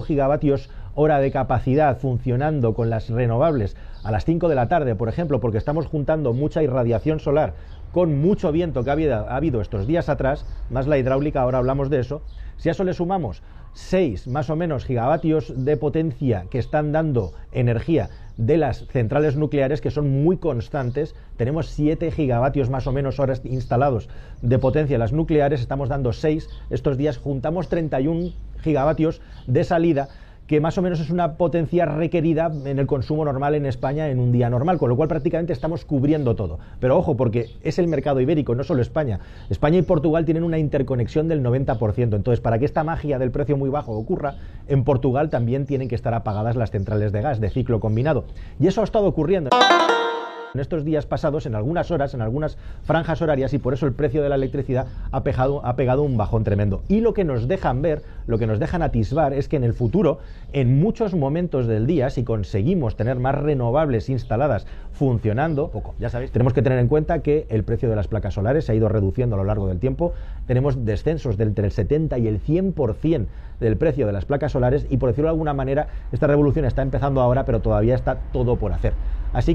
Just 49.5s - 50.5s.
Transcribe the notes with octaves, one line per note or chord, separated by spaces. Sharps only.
B3
G4
F4
E4
A#4